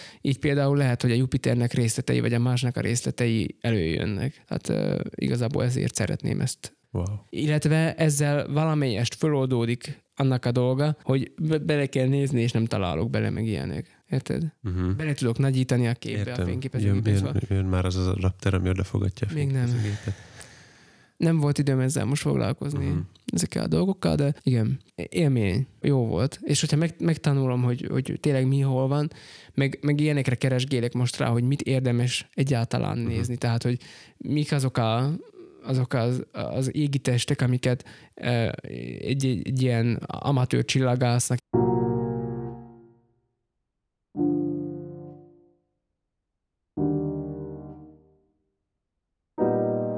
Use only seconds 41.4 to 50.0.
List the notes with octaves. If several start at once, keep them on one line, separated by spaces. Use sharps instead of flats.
C2 A#2 F#3 A#3
G2 D3 F3
D#2 D3 G3
A#2 G3 B3 D#4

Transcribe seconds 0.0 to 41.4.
így például lehet, hogy a Jupiternek részletei, vagy a másnak a részletei előjönnek. Hát uh, igazából ezért szeretném ezt. Wow. Illetve ezzel valamelyest föloldódik annak a dolga, hogy be- bele kell nézni, és nem találok bele meg ilyenek. Érted? Uh-huh. Bele tudok nagyítani a képbe Értem. a fényképezőgépbe. Jön, jön, jön, már az a raptor, ami odafogatja a Még nem nem volt időm ezzel most foglalkozni, uh-huh. ezekkel a dolgokkal, de igen, élmény, jó volt. És hogyha meg, megtanulom, hogy, hogy tényleg mi hol van, meg, meg ilyenekre keresgélek most rá, hogy mit érdemes egyáltalán uh-huh. nézni. Tehát, hogy mik azok a azok az, az égi testek, amiket egy, egy, egy ilyen amatőr csillagásznak